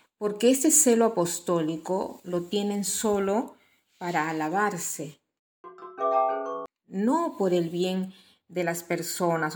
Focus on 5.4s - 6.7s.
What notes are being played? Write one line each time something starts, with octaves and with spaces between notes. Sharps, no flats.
F#4
F#4 E6
C#4 G#4 B4 E5 D6
E5 G5 A5 A#5 D6
C#4 G#4 A4 C5
B4 C#6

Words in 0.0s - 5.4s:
Porque este celo apostólico lo tienen solo para alabarse,